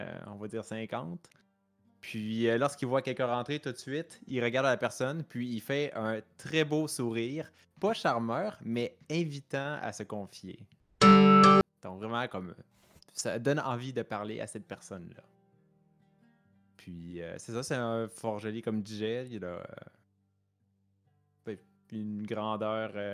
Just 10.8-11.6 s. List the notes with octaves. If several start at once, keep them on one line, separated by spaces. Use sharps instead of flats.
D3 G3
G4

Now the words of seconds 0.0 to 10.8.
on va dire 50. Puis euh, lorsqu'il voit quelqu'un rentrer tout de suite, il regarde la personne, puis il fait un très beau sourire, pas charmeur, mais invitant à se confier.